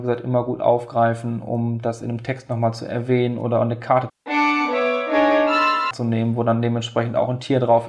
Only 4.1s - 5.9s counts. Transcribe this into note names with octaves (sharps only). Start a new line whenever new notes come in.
D4 F#5 A5 D6 C#7
B3 C#5 E5 D6
D4 D#4 G#4 C#5 D#5 D6
B5 C6 E6 F6 A6